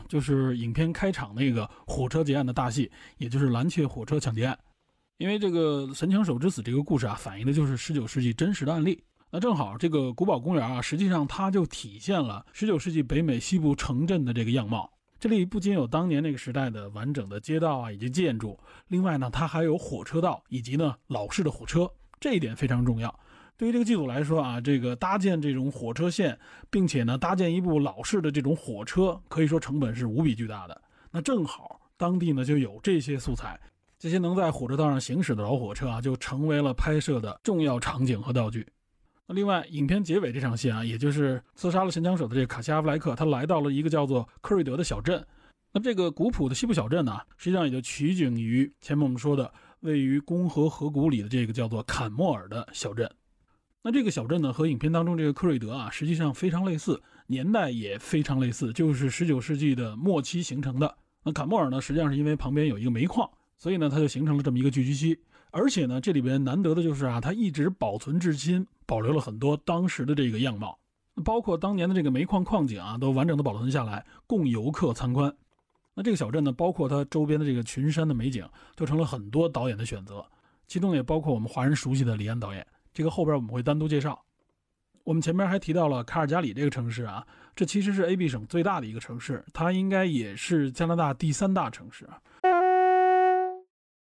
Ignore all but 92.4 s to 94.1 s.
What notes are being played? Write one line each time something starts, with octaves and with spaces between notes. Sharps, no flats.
F#4
F4
F#4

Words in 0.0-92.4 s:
就是影片开场那个火车劫案的大戏，也就是蓝切火车抢劫案。因为这个神枪手之死这个故事啊，反映的就是19世纪真实的案例。那正好这个古堡公园啊，实际上它就体现了19世纪北美西部城镇的这个样貌。这里不仅有当年那个时代的完整的街道啊，以及建筑，另外呢，它还有火车道以及呢老式的火车，这一点非常重要。对于这个剧组来说啊，这个搭建这种火车线，并且呢搭建一部老式的这种火车，可以说成本是无比巨大的。那正好当地呢就有这些素材，这些能在火车道上行驶的老火车啊，就成为了拍摄的重要场景和道具。另外，影片结尾这场戏啊，也就是刺杀了神枪手的这个卡西阿弗莱克，他来到了一个叫做克瑞德的小镇。那么这个古朴的西部小镇呢，实际上也就取景于前面我们说的位于公河河谷里的这个叫做坎莫尔的小镇。那这个小镇呢，和影片当中这个克瑞德啊，实际上非常类似，年代也非常类似，就是19世纪的末期形成的。那坎莫尔呢，实际上是因为旁边有一个煤矿，所以呢，它就形成了这么一个聚居区。而且呢，这里边难得的就是啊，它一直保存至今。保留了很多当时的这个样貌，包括当年的这个煤矿矿井啊，都完整的保存下来，供游客参观。那这个小镇呢，包括它周边的这个群山的美景，就成了很多导演的选择，其中也包括我们华人熟悉的李安导演。这个后边我们会单独介绍。我们前面还提到了卡尔加里这个城市啊，这其实是 A B 省最大的一个城市，它应该也是加拿大第三大城市啊。